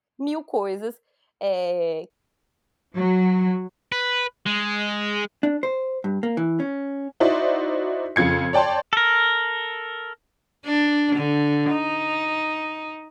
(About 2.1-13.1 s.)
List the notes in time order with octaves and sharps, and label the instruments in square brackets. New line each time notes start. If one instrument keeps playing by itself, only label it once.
[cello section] F#3
[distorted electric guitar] B4
G#3
[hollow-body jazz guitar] D4
C5
G2
A#3
E3
C#4
[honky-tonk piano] D#4 E4 F#4 C5 D5
F2 C#3 F4 G#6 C#7
C#5 D5 G5 A5 C6
[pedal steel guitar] A4 A#4
[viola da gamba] D4
D3
D#4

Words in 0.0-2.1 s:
mil coisas. É,